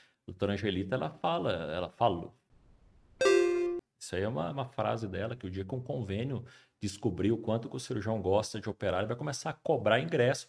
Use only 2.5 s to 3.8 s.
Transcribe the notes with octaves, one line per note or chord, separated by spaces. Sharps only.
F4 G4 C5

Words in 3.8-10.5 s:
isso aí é uma, uma frase dela, que o dia que um convênio descobrir o quanto que o cirurgião gosta de operar, ele vai começar a cobrar ingresso